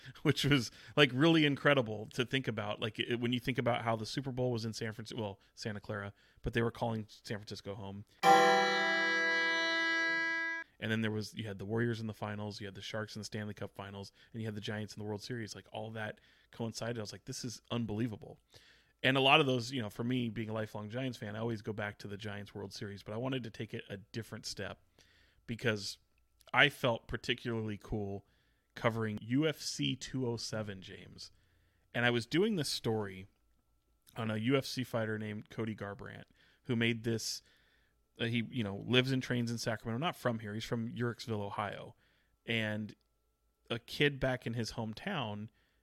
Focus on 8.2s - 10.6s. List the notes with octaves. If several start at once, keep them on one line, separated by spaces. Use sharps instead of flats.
E3 F#3 G3 E4 G5 C6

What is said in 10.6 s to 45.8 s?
And then there was you had the Warriors in the finals, you had the Sharks in the Stanley Cup finals, and you had the Giants in the World Series. Like all that coincided. I was like, this is unbelievable. And a lot of those, you know, for me being a lifelong Giants fan, I always go back to the Giants World Series, but I wanted to take it a different step because I felt particularly cool covering UFC 207, James. and I was doing this story on a UFC fighter named Cody Garbrandt, who made this. Uh, he you know lives and trains in Sacramento, not from here. He's from Uhrichsville, Ohio, and a kid back in his hometown